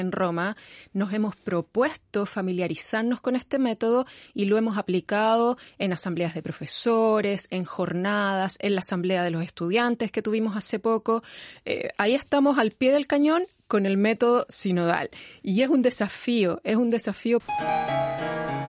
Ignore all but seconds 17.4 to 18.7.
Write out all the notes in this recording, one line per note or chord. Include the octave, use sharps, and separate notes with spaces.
G#5
E3 A#3 D#4
G5
C#3 E5
E3 A#3 D#4
C#3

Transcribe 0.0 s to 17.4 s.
en Roma, nos hemos propuesto familiarizarnos con este método y lo hemos aplicado en asambleas de profesores, en jornadas, en la asamblea de los estudiantes que tuvimos hace poco. Eh, ahí estamos al pie del cañón con el método sinodal. Y es un desafío, es un desafío